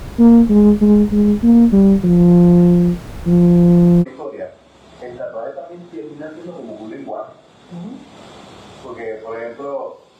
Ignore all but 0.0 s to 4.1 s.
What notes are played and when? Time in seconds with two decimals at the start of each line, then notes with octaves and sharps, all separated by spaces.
0.19 A#3
0.50 G#3
0.81 G#3
1.12 G#3
1.43 A#3
1.73 G3
2.04 F3
3.27 F3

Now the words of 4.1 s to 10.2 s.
historia, el tatuaje también termina siendo como un lenguaje. Porque, por ejemplo,